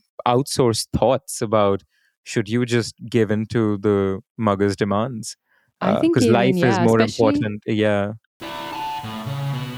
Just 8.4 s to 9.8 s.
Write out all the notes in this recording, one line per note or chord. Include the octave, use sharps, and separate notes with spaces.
E4 D5
F#5 A5
A2
C#3
B2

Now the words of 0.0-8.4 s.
outsource thoughts about should you just give in to the mugger's demands? I think because in, life is more important. Yeah,